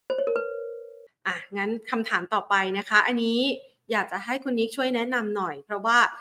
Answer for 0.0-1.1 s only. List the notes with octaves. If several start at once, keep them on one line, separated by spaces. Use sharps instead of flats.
C5
C#5
A#4
B4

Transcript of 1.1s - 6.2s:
อะงั้นคำถามต่อไปนะคะ อันนี้อยากจะให้คุณนิกช่วยแนะนำหน่อย เพราะว่า